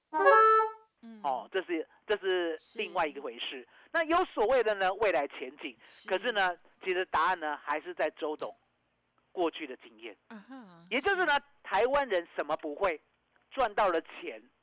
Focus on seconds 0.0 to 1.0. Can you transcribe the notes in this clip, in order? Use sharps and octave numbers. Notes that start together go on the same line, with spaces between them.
D#4
G4
C#5
A4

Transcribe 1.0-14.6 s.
嗯。哦，这是这是是。另外一个回事。那有所谓的呢未来前景，可是，呢，其实答案呢还是在周董过去的经验，嗯哼也就是呢，台湾人什么不会，赚到了钱。